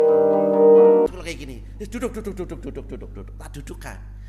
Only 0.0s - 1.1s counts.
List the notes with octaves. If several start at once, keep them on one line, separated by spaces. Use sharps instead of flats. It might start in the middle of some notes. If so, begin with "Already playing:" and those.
Already playing: D#3 G3 B4
G2
D#3 G3
D#3 A#4
F#3 A#3 D4 B4
A#4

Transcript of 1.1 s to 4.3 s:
kalau kayak gini. Eh, duduk duduk duduk duduk duduk duduk. Tak dudukkan.